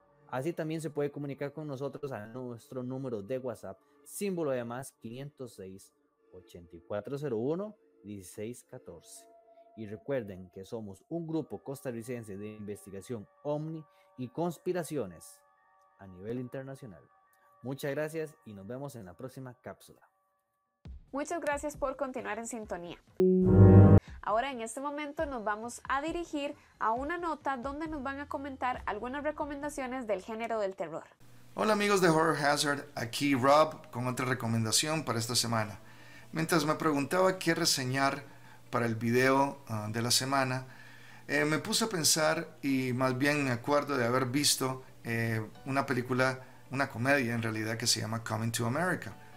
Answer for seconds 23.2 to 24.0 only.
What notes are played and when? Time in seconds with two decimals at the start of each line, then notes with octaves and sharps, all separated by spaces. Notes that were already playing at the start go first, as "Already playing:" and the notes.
Already playing: F#3
23.43 G#1 G2 D#3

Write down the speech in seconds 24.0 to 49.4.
Ahora en este momento nos vamos a dirigir a una nota donde nos van a comentar algunas recomendaciones del género del terror. Hola amigos de Horror Hazard, aquí Rob con otra recomendación para esta semana. Mientras me preguntaba qué reseñar para el video ah, de la semana, eh, me puse a pensar y más bien me acuerdo de haber visto eh, una película, una comedia en realidad que se llama Coming to America